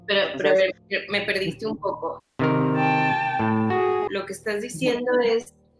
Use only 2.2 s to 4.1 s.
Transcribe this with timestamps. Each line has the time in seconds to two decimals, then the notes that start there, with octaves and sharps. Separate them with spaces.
2.39 C3 D#3 A#4
2.76 G5 A5
3.39 A2
3.70 F#4 G#4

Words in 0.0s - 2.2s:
Pero, me perdiste un poco.